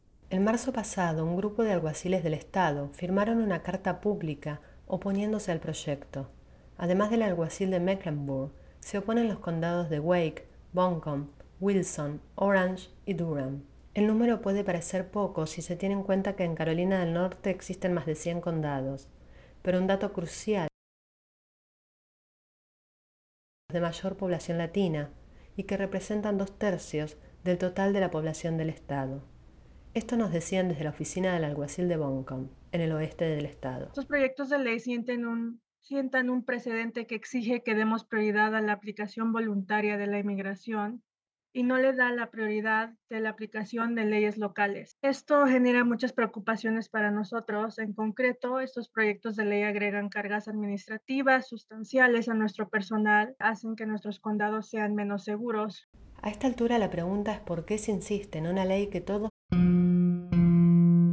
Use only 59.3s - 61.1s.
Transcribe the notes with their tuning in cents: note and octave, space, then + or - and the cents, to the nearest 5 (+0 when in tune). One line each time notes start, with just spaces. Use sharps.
F3 +25
F3 -30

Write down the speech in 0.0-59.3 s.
En marzo pasado, un grupo de alguaciles del Estado firmaron una carta pública oponiéndose al proyecto. Además del alguacil de Mecklenburg, se oponen los condados de Wake, Buncombe, Wilson, Orange y Durham. El número puede parecer poco si se tiene en cuenta que en Carolina del Norte existen más de 100 condados, pero un dato crucial de mayor población latina y que representan dos tercios del total de la población del Estado. Esto nos decían desde la oficina del alguacil de Boncom, en el oeste del Estado. Estos proyectos de ley sientan un precedente que exige que demos prioridad a la aplicación voluntaria de la inmigración y no le da la prioridad de la aplicación de leyes locales. Esto genera muchas preocupaciones para nosotros. En concreto, estos proyectos de ley agregan cargas administrativas sustanciales a nuestro personal, hacen que nuestros condados sean menos seguros. A esta altura la pregunta es por qué se insiste en una ley que todos